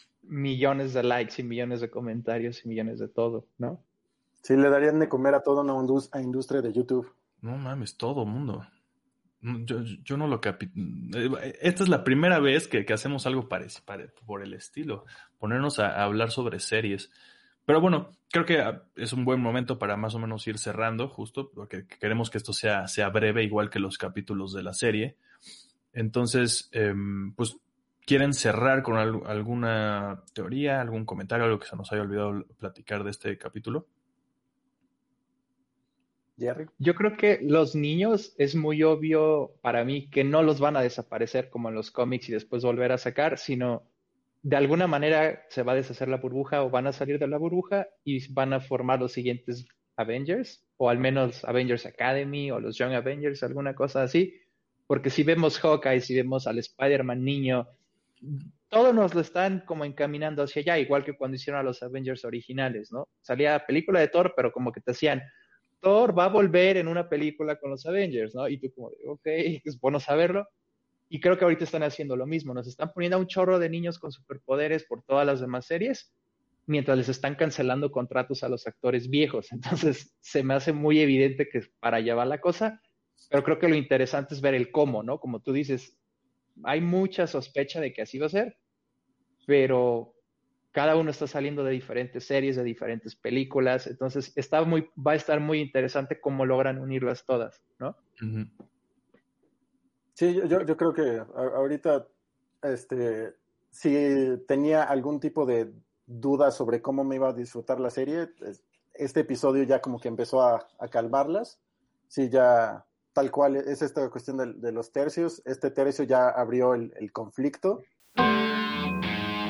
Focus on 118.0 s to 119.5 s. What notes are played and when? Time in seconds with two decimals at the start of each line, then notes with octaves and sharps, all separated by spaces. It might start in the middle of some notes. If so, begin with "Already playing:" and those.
118.19 D3 G3 A3 B3 C5
118.71 E2 F#3
119.03 F2 G#2